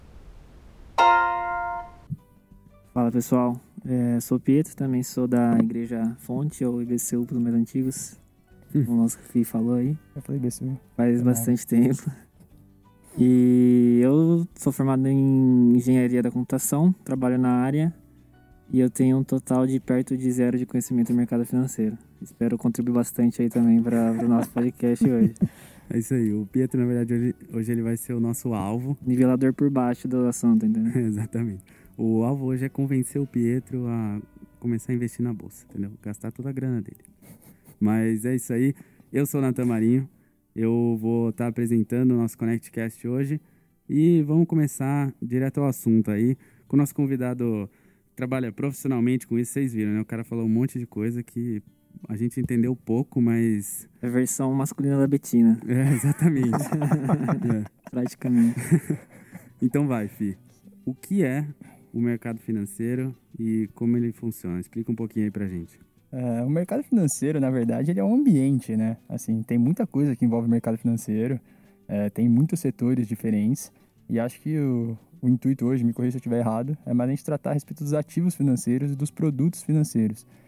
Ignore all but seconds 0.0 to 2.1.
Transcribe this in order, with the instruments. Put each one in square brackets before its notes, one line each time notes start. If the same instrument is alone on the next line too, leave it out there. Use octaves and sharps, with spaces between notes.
[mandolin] F4 C5 A#5 C6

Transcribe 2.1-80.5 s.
Fala pessoal, é, sou Pietro, também sou da Igreja Fonte, ou IBCU para os mais antigos, como o nosso Fih falou aí. Eu falei IBCU. Faz bastante tempo. E eu sou formado em Engenharia da Computação, trabalho na área e eu tenho um total de perto de zero de conhecimento no mercado financeiro. Espero contribuir bastante aí também para o nosso podcast hoje. É isso aí. O Pietro, na verdade, hoje, hoje ele vai ser o nosso alvo. Nivelador por baixo do assunto, entendeu? Exatamente. O alvo hoje é convencer o Pietro a começar a investir na bolsa, entendeu? Gastar toda a grana dele. Mas é isso aí. Eu sou o Natan Marinho. Eu vou estar apresentando o nosso ConnectCast hoje. E vamos começar direto ao assunto aí. Com o nosso convidado trabalha profissionalmente com isso, vocês viram, né? O cara falou um monte de coisa que a gente entendeu pouco, mas. É a versão masculina da Betina. É, exatamente. é. Praticamente. então vai, Fi. O que é o mercado financeiro e como ele funciona? Explica um pouquinho aí pra gente. É, o mercado financeiro, na verdade, ele é um ambiente, né? Assim, tem muita coisa que envolve o mercado financeiro, é, tem muitos setores diferentes, e acho que o, o intuito hoje, me corrija se eu estiver errado, é mais a gente tratar a respeito dos ativos financeiros e dos produtos financeiros.